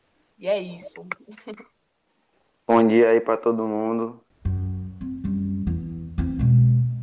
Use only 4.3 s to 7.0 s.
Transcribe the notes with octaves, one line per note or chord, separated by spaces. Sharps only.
F#2
C4
F#2 G3
E2
E2 C4
B2 G#3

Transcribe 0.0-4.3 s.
e é isso. Bom dia aí para todo mundo.